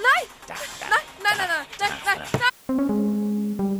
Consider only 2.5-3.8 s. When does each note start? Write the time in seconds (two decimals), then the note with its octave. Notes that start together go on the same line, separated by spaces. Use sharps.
2.69 C4
2.79 C#4
2.89 G#3
3.59 G3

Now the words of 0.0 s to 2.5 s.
Nei! Der. Nei, nei, nei, nei, nei, nei,